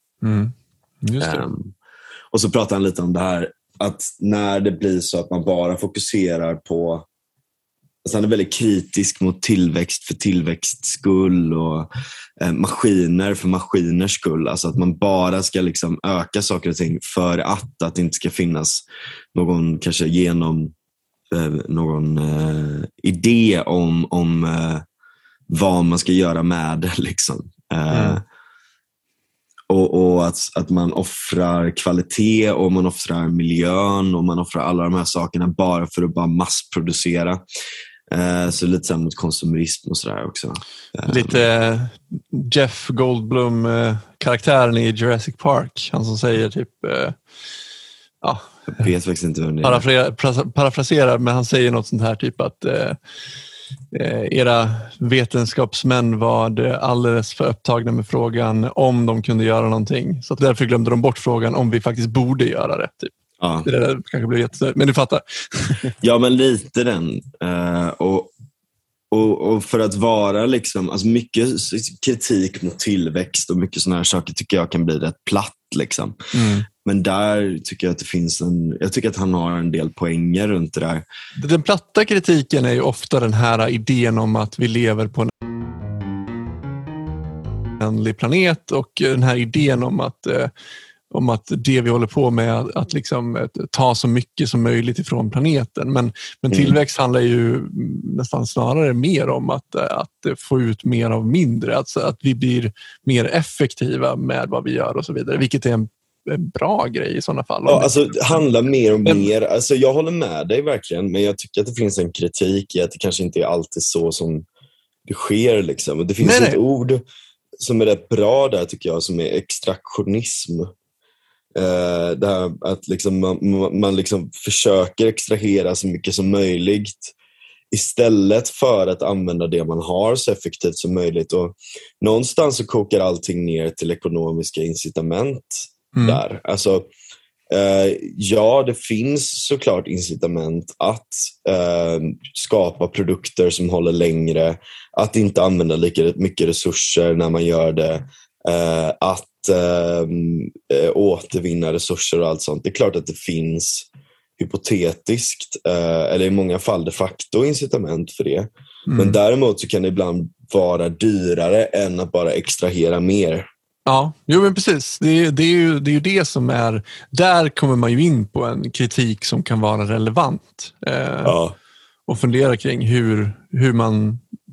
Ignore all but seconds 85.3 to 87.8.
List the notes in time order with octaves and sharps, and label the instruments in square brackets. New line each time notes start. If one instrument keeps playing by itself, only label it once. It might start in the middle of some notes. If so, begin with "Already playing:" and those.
[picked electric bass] A#2
E2
G#2
G2
A#2
E2
C#3
D#3
D#2
D#2
G#1
A#2